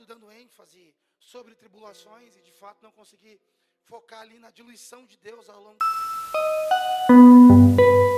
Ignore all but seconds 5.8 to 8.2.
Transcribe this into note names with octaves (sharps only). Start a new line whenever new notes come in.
E6
D#5
F#5
B3
G2
B4